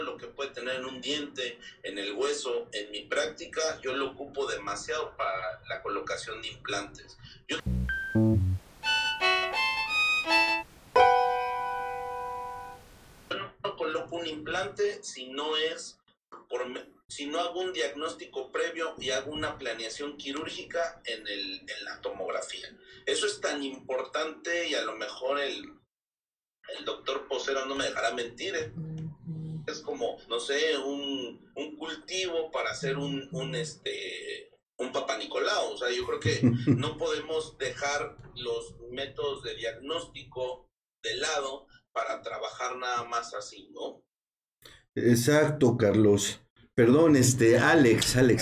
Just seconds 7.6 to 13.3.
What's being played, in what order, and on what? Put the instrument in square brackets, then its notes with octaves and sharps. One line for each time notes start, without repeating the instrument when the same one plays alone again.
[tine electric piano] B1
G6
A2
F#2
[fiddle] A5 F#6
F#4 E5
A5 C6
D#6
E4 A5
[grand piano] B4 F#5 G5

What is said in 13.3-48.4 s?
no coloco un implante si no es por, si no hago un diagnóstico previo y hago una planeación quirúrgica en, el, en la tomografía. Eso es tan importante y a lo mejor el, el doctor Posero no me dejará mentir. ¿eh? Es como, no sé, un, un cultivo para hacer un, un, este, un Papa Nicolau. O sea, yo creo que no podemos dejar los métodos de diagnóstico de lado para trabajar nada más así, ¿no? Exacto, Carlos. Perdón, este, Alex, Alex,